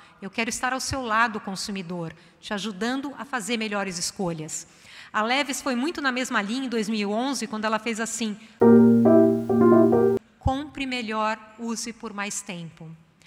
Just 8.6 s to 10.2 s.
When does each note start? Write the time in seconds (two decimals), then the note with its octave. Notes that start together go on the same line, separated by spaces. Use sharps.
8.61 A#2 G4 A#4
9.05 E4 G4
9.49 A#2 G4
9.61 F4
9.72 E4 G4
9.92 G4 A#4